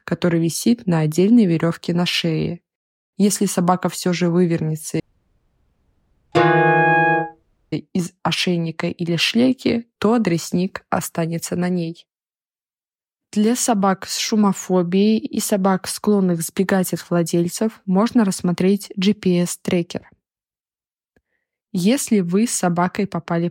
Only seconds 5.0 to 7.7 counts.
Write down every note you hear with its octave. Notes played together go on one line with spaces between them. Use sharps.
D#3 E3 F4 G#5